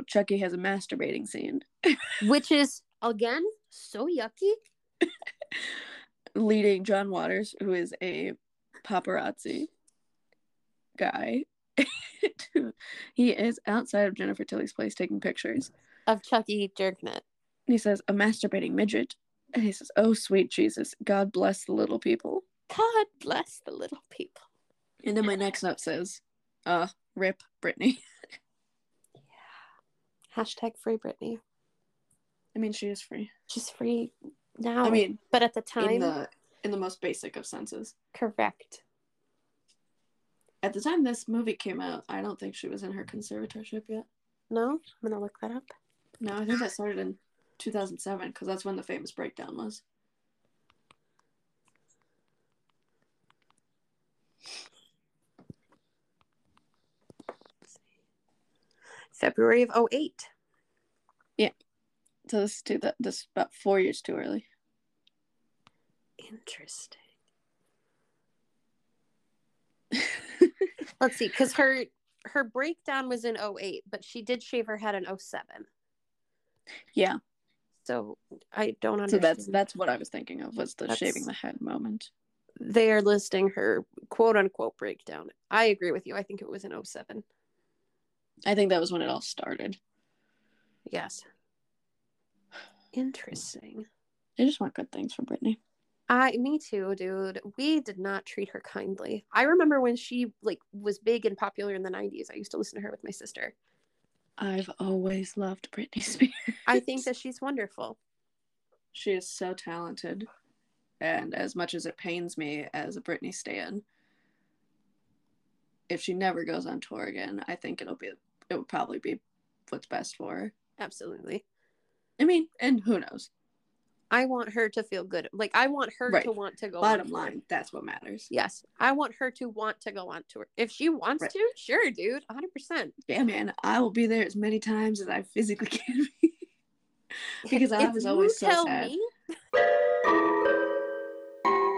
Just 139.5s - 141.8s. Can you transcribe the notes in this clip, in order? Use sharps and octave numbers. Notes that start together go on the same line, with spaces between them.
A4 B4 D5 D#5 F5
E4 F4 G#4 A4 E5
A#4 C#5
F4 G4 F#5 G5